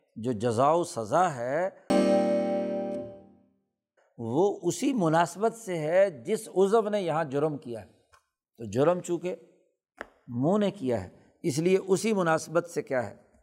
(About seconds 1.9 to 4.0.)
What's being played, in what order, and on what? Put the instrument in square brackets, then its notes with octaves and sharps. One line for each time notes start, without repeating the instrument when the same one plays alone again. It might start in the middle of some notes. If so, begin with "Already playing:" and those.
Already playing: [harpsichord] A#2 G3 C4 D#4 G4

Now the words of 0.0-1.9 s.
جو جزا و سزا ہے